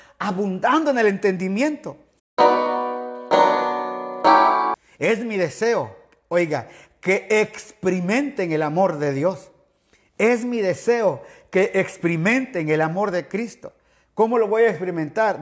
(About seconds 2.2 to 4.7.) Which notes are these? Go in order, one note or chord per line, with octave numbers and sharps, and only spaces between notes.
B3 D#4 F#4 B4 D5
D#3 F#3 B3 D4
F#3 A3 C#4 E4 G4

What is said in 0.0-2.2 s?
abundando en el entendimiento.